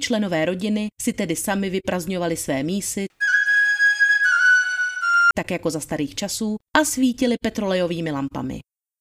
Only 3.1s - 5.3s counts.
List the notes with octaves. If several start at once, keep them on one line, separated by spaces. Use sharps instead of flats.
G#6
F#6
G#6
G#6
F#6
F6
F#6
F6